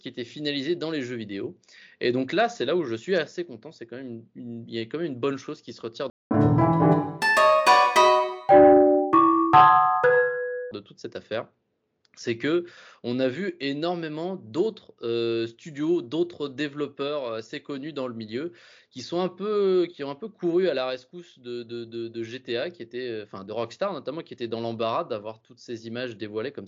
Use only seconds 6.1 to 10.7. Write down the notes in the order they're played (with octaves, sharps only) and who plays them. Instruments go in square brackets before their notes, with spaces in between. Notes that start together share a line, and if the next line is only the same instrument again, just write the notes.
[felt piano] A2 D3
E1
E3 E4
D3 E3 G3
[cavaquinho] A5
C#5 D#5
B4 C#5 D5 F#5
F#4 D#5 B5
[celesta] D4 F#4 D5 G5
E4 C#6 D6
F#5 A5 C6 D#6 E6 G#6
B4 F#6 G#6